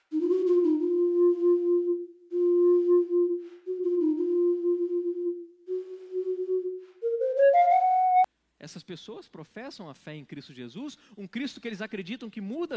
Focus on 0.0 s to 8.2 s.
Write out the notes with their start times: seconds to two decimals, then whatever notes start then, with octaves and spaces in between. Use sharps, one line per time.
0.12 D#4
0.21 F4
0.30 F#4
0.47 F4
0.63 D#4
0.80 F4
2.32 F4
3.67 F#4
3.83 F4
4.00 D#4
4.17 F4
5.68 F#4
7.03 A#4
7.20 C5
7.37 C#5
7.53 F5
7.71 F#5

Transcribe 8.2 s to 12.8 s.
essas pessoas professam a fé em Cristo Jesus, um Cristo que eles acreditam que muda